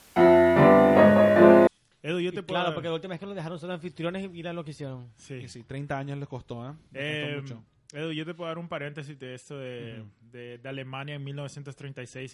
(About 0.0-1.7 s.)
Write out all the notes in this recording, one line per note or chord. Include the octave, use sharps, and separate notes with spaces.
F2 E5 F#5
D3 G3 B3 D4 D5 E5
G#2 C#5 D#5
C#5 D#5
F3 G#3 C4 D5 E5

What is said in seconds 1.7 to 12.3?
Edu, yo Y te puedo... claro, porque la última vez que los dejaron ser anfitriones y mira lo que hicieron. Sí. Y sí, 30 años les costó, ¿eh? Les Eh, costó mucho. Edu, yo te puedo dar un paréntesis de esto de, de- de Alemania en 1936